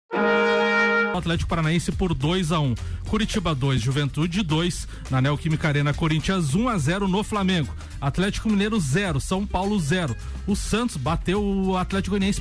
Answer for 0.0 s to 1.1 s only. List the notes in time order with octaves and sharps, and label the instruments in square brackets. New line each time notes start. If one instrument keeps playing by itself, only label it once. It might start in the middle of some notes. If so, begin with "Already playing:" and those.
[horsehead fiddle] G#3 [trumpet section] A#4